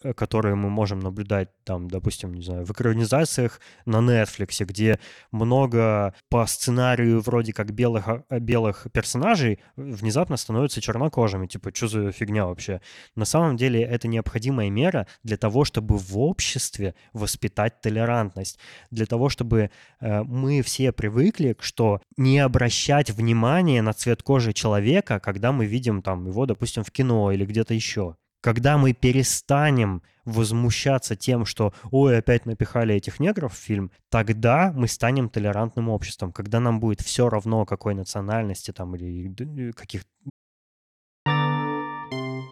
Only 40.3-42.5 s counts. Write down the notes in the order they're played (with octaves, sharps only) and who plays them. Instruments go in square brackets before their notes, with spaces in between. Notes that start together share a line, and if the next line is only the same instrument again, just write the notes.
[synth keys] D3 B3 A4 [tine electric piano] A#5 D6 A6
[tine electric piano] C3 [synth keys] C6